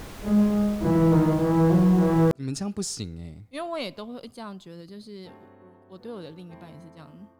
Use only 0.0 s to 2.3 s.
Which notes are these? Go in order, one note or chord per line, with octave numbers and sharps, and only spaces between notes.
G#3
E3
D#3
E3
F#3
E3